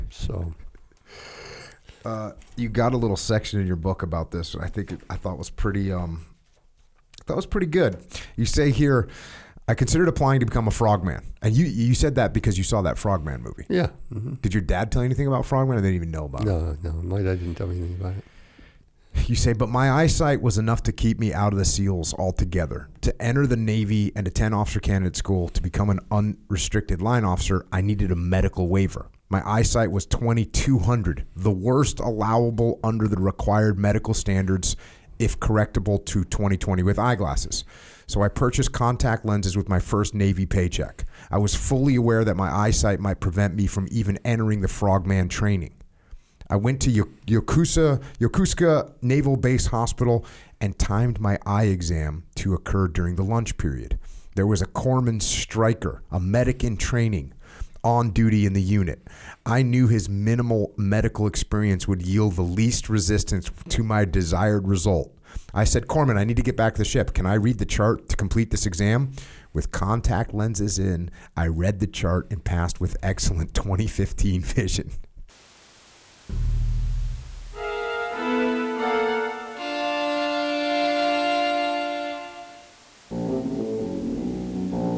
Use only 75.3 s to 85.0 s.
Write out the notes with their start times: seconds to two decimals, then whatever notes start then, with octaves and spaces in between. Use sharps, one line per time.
76.29 D#1 C2
77.54 G#4 A#4 E5 F5
78.12 B3 E4 A4 B4
78.78 A#3 A4 D5 F5 F#5
79.56 D4 F4
83.11 A#1
83.28 C3
83.43 A1
83.58 A2
83.80 F#1
84.01 D#1
84.16 B1
84.54 F#2
84.71 A#1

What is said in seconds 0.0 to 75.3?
So Uh, you got a little section in your book about this. And I think it, I thought was pretty. Um, that was pretty good. You say here, I considered applying to become a frogman, and you you said that because you saw that frogman movie. yeah, hmm Did your dad tell you anything about frogman? I didn't even know about it. no, no, my dad didn't tell me anything about it. You say, but my eyesight was enough to keep me out of the SEALs altogether. To enter the Navy and attend officer candidate school to become an unrestricted line officer, I needed a medical waiver. My eyesight was 2200, the worst allowable under the required medical standards if correctable to 2020 with eyeglasses. So I purchased contact lenses with my first Navy paycheck. I was fully aware that my eyesight might prevent me from even entering the frogman training. I went to Yo- Yokosuka, Yokosuka Naval Base Hospital and timed my eye exam to occur during the lunch period. There was a corpsman striker, a medic in training, on duty in the unit. I knew his minimal medical experience would yield the least resistance to my desired result. I said, Corpsman, I need to get back to the ship. Can I read the chart to complete this exam? With contact lenses in, I read the chart and passed with excellent 2015 vision.